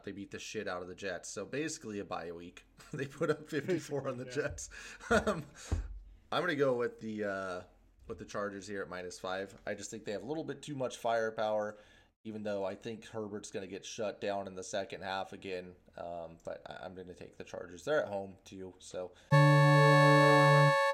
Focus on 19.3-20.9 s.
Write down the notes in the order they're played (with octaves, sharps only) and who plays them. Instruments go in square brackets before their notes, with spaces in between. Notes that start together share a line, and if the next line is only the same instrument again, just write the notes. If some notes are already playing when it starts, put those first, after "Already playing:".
[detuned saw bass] D3 [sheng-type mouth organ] C#5 A5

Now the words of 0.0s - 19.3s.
They beat the shit out of the Jets. So basically a bye week. they put up 54 on the yeah. Jets. um, I'm gonna go with the uh, with the Chargers here at minus five. I just think they have a little bit too much firepower, even though I think Herbert's going to get shut down in the second half again. Um, but I- I'm going to take the Chargers. They're at home too, so